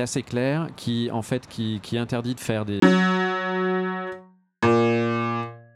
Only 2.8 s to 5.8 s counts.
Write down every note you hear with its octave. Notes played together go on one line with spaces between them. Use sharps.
F#3
A#2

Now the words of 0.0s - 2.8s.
assez claire, qui en fait qui, interdit de faire des,